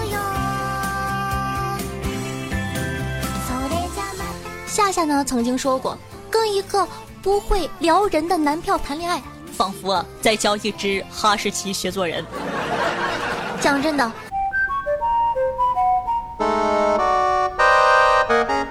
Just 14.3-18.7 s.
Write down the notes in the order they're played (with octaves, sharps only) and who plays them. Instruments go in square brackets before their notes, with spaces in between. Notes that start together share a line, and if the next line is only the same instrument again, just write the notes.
[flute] G5
G6
C#6
D5
A#5
C5
B5
F#5
A#5
[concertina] G#3 A3 D#4 A4
F#4 D5
B4 C5 D5 D#5 G5 A#5
A#3 A#4 D#5 F#5 G#5
C#4 G#4 A#5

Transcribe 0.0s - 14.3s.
夏夏呢曾经说过，跟一个不会撩人的男票谈恋爱，仿佛啊在教一只哈士奇学做人。讲真的，